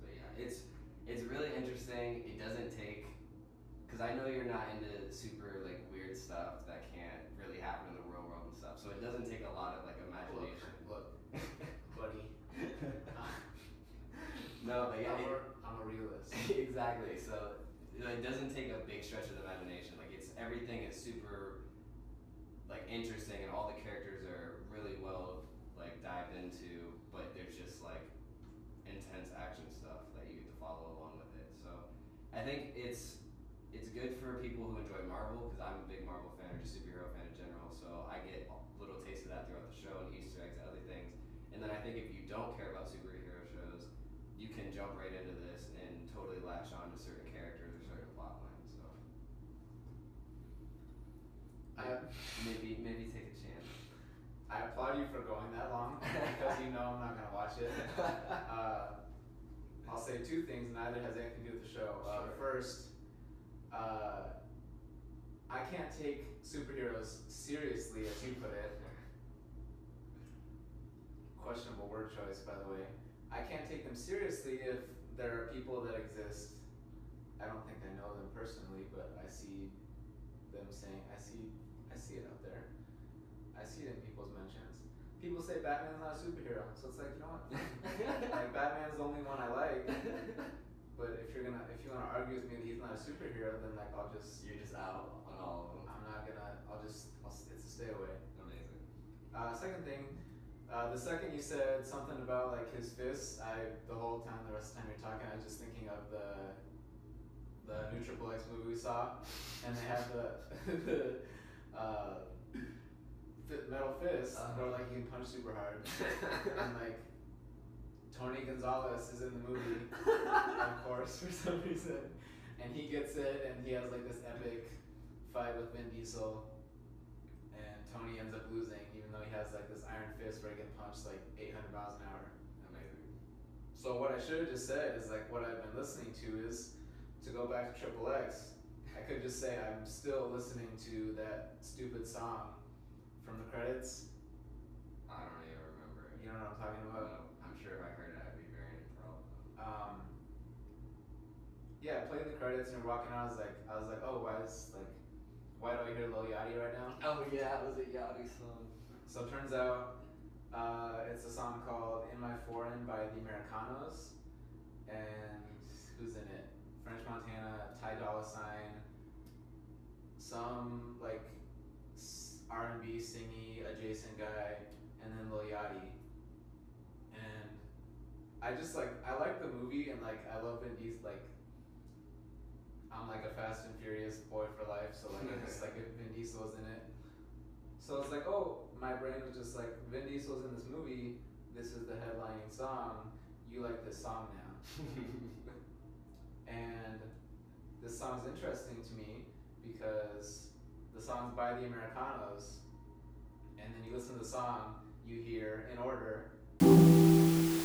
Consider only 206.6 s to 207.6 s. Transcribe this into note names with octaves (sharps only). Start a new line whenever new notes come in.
E3 G4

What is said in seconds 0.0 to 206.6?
it's it's really interesting. It doesn't take because I know you're not into super like weird stuff that can't really happen in the real world and stuff. So it doesn't take a lot of like imagination. Look, buddy. no, but yeah, I'm, it- a, I'm a realist. exactly. So it doesn't take a big stretch of the imagination. Like it's everything is super like interesting, and all the characters are really well like dived into. But there's just like intense action stuff that you get to follow along with it. So I think it's it's good for people who enjoy Marvel because I'm a big Marvel fan or just superhero fan in general. So I get little tastes of that throughout the show and Easter eggs, and other things. And then I think if you don't care about superhero shows, you can jump right into this and totally latch on to certain characters or certain plot lines. So I, maybe maybe take a chance. I applaud you for going that long because you know I'm not gonna watch it. Uh, I'll say two things. Neither has anything to do with the show. Uh, Sure. first, uh, I can't take superheroes seriously, as you put it. Questionable word choice, by the way. I can't take them seriously if there are people that exist. I don't think I know them personally, but I see them saying, I see, I see it out there. I see it in people's mentions. People say Batman's not a superhero, so it's like you know what? like Batman's the only one I like. But if you're gonna, if you wanna argue with me that he's not a superhero, then like I'll just, You're just out on all of them. I'm not gonna, I'll just, I'll, it's a stay away. Amazing. Uh, second thing, uh, the second you said something about like his fists, I the whole time, the rest of the time you're talking, I was just thinking of the the new Triple X movie we saw, and they had the the uh, metal fist, Uh-huh. where like you can punch super hard, and like Tony Gonzalez is in the movie, of course, for some reason, and he gets it, and he has like this epic fight with Vin Diesel and Tony ends up losing, even though he has like this iron fist where he can punch like 800 miles an hour. Amazing. So what I should have just said is like what I've been listening to is to go back to Triple X. I could just say I'm still listening to that stupid song from the credits. I don't even remember. You know what I'm talking about? I'm sure if I heard it, I'd be very enthralled. Um, yeah, playing the credits and walking out, I was like, I was like, oh, why is like, why do I hear Lil Yachty right now? Oh yeah, it was a Yachty song. So it turns out uh, it's a song called In My Foreign by the Americanos. And who's in it? French Montana, Ty Dolla Sign, some like s- R&B singy adjacent guy, and then Lil Yachty. And I just like I like the movie and like I love Vin Diesel like I'm like a Fast and Furious boy for life, so like I just like if Vin Diesel was in it. So it's like, oh, my brain was just like, Vin Diesel's in this movie. This is the headlining song, you like this song now. and this song's interesting to me because the song's by the Americanos, and then you listen to the song, you hear in order,